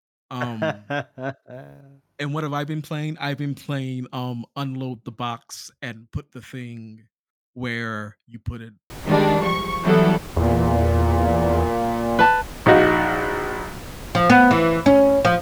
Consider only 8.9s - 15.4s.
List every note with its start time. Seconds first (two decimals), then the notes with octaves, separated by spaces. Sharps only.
9.06 D#3 G3 G#3 D4
9.41 F3 C#6
9.84 E3 F#3 G3 B3 E4 A4
10.37 E2 A#2
12.19 B4 A5
12.66 A#1 F3 D#4 F#4
14.15 F3
14.30 B3
14.51 E3
14.86 C#4
15.25 F3